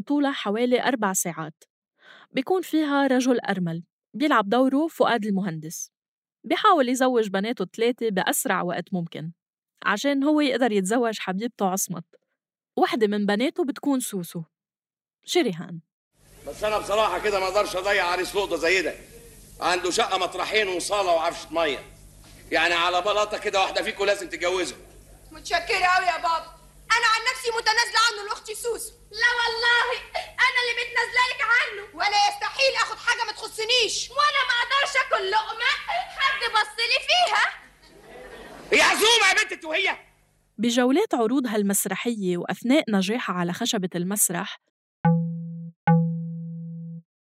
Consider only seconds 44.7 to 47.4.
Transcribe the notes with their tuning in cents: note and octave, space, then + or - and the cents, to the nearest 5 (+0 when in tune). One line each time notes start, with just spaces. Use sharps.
E3 +20
E3 +10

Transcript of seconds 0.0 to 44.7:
طولها حوالي أربع ساعات. بيكون فيها رجل أرمل بيلعب دوره فؤاد المهندس. بيحاول يزوج بناته ثلاثة بأسرع وقت ممكن عشان هو يقدر يتزوج حبيبته عصمت. واحدة من بناته بتكون سوسو شريهان. بس أنا بصراحة كده ما أقدرش أضيع عريس لقطه زي ده عنده شقة مطرحين وصالة وعفشة مية. يعني على بلاطة كده واحدة فيكم لازم تتجوزه متشكرة أوي يا بابا. أنا عن نفسي متنازلة عنه لأختي سوسو لا والله أنا اللي متنازلة لك عنه ولا يستحيل آخد حاجة ما تخصنيش وأنا ما أقدرش آكل لقمة حد بص لي فيها هي عزومه يا بنت وهي بجولات عروضها المسرحية وأثناء نجاحها على خشبة المسرح